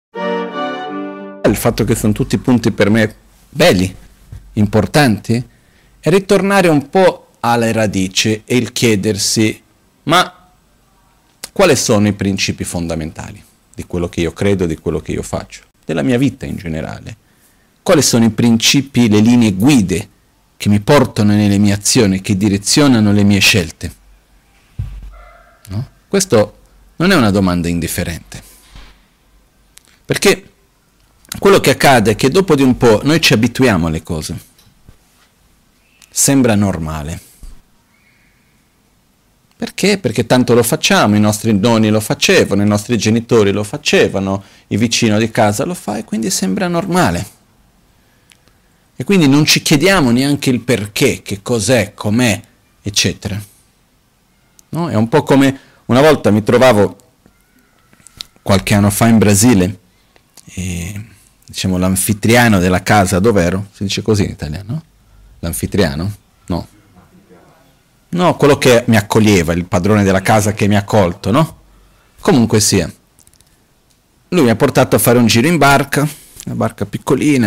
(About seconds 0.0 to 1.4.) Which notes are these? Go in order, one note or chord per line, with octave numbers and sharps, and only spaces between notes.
F#3 A#3 D4 A#4 D5
D3 F#3 C4 D5 F#5
G3 D4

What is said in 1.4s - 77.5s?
del fatto che sono tutti punti per me belli, importanti, è ritornare un po' alle radici e il chiedersi, ma quali sono i principi fondamentali di quello che io credo, di quello che io faccio, della mia vita in generale? Quali sono i principi, le linee guide che mi portano nelle mie azioni, che direzionano le mie scelte? No? Questo non è una domanda indifferente. Perché quello che accade è che dopo di un po' noi ci abituiamo alle cose. Sembra normale. Perché? Perché tanto lo facciamo, i nostri nonni lo facevano, i nostri genitori lo facevano, il vicino di casa lo fa e quindi sembra normale. E quindi non ci chiediamo neanche il perché, che cos'è, com'è, eccetera. No? È un po' come una volta mi trovavo qualche anno fa in Brasile, e, diciamo l'anfitriano della casa dov'ero, si dice così in italiano? L'anfitriano? No. No, quello che mi accoglieva, il padrone della casa che mi ha accolto, no? Comunque sia. Lui mi ha portato a fare un giro in barca, una barca piccolina,